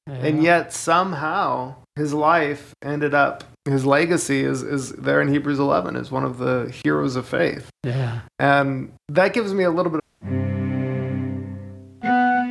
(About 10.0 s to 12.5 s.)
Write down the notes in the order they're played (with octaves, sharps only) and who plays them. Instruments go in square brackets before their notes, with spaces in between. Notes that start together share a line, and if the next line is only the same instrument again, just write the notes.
[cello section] G2 C3
[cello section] B3 [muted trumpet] F#5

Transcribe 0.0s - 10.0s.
And yet somehow his life ended up his legacy is, is there in Hebrews 11 is one of the heroes of faith. yeah. And that gives me a little bit